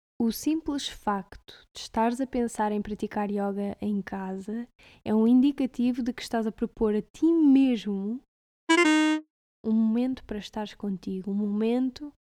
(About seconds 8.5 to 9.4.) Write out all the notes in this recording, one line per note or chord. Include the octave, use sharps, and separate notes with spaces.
E4
F4
D#4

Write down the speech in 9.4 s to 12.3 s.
um momento para estares contigo, um momento